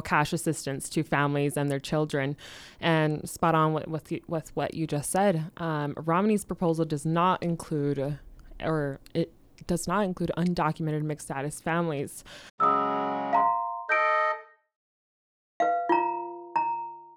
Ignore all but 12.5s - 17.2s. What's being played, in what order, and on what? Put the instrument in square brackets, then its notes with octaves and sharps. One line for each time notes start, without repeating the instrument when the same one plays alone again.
[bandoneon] C#3 F#3 G#3 [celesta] D#6 E6
[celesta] F5 A#5 C6
[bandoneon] A4 D#5 [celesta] G6 D7
[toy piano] B4 F5
F4 A#5
A#5